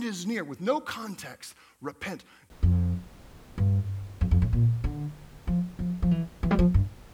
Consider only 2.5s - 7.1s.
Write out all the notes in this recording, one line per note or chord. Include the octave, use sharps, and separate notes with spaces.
F2
G2
F2
F2
A2
A#2
D3
F3
F3
F3
E3
E3
G3
F3
G2